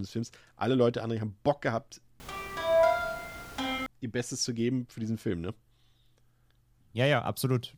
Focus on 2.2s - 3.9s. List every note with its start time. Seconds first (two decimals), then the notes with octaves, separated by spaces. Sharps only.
2.29 G4
2.57 E4
2.83 F5
3.58 C4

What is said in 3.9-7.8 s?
ihr Bestes zu geben für diesen Film, ne? Ja, ja, absolut.